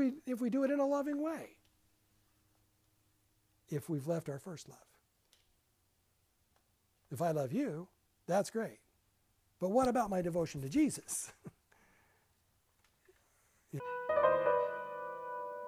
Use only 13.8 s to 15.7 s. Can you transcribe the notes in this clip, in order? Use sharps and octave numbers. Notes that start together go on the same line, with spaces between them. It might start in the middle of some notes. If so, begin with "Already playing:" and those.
Already playing: B4
D#5
D5
C5 D#5
B4 D5